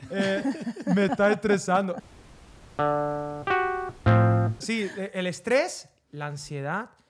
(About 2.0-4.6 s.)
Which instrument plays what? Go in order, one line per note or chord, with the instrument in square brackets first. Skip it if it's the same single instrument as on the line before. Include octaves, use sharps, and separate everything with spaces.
[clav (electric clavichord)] D3
F#4 G4
[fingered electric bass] A2 [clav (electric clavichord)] F3 C4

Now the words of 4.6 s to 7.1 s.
Sí, eh, el estrés, la ansiedad